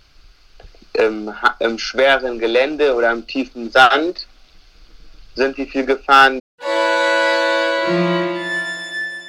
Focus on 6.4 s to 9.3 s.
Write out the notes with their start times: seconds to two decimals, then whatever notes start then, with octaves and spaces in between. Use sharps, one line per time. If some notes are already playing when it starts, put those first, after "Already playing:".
6.63 E4 B4 C#5 A5 B5
7.81 F3 F4
8.37 A6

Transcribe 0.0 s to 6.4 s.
im, im schweren Gelände oder im tiefen Sand sind wir viel gefahren.